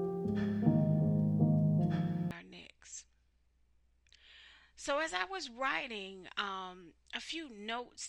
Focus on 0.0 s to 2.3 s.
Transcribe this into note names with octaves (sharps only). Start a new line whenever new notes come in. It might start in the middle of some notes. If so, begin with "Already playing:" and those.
Already playing: F3 G4
G#2
D#3 A#3
G#2
D#3 A#3
F3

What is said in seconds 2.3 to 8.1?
our necks. So, as I was writing um, a few notes